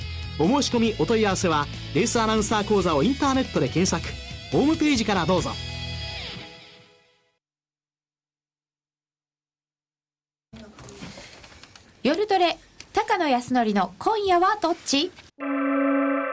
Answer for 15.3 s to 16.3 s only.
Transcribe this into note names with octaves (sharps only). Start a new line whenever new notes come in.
C#4 C5 D5 E5